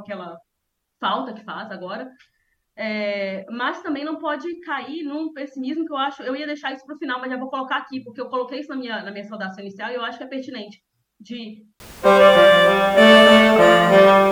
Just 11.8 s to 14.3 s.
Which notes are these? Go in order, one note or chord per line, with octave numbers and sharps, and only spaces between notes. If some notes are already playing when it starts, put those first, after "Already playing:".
G3 C5
D5
F3
G3
A3 D5
A3
F3 D5
G3 D5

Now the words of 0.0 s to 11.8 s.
aquela falta que faz agora. É, mas também não pode cair num pessimismo que eu acho. Eu ia deixar isso para o final, mas já vou colocar aqui, porque eu coloquei isso na minha, na minha saudação inicial e eu acho que é pertinente. De,